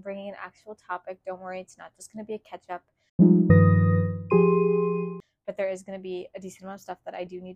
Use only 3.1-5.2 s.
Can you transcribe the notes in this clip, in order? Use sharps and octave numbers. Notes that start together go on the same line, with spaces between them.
F3 G3 G#3 D#4 F4
G2 D#3 F3 B4 D#6 A#6
F3 G4 G#4 C6 D#7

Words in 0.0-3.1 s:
bringing an actual topic. Don't worry, it's not just going to be a catch up,